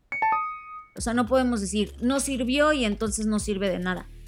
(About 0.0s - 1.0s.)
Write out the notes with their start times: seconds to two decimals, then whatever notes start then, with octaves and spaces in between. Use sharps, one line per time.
0.12 C#7
0.22 A5
0.32 D#6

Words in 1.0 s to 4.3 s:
O sea, no podemos decir, no sirvió y entonces no sirve de nada.